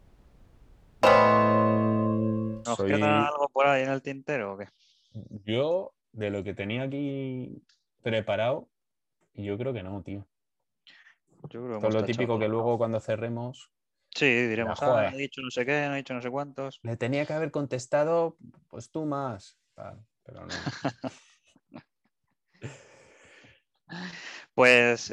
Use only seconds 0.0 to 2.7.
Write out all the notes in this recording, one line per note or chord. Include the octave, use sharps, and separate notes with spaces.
A2 E3 G3 B3 C5 C#5 D#5 C6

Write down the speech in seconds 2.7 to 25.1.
¿Nos soy... queda algo por ahí en el tintero o qué? Yo, de lo que tenía aquí preparado, yo creo que no, tío. Yo creo que Todo lo típico que ¿no? luego cuando cerremos, Sí, diremos, ah, no he dicho no sé qué, no he dicho no sé cuántos. le tenía que haber contestado, pues tú más. tal, pero no. Pues,